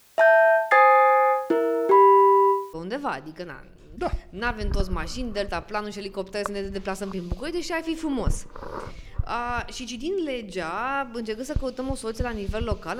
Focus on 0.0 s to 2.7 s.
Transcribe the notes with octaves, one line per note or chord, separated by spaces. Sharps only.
E5 A5 G6
C5 G#5 D#6 G#6 A6 C7
E4 A#4
G4 B5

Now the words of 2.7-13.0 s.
undeva, adică na, Da. nu avem toți mașini, delta planul și elicoptere să ne deplasăm prin București, deși ar fi frumos. Uh, și citind legea, încercând să căutăm o soluție la nivel local,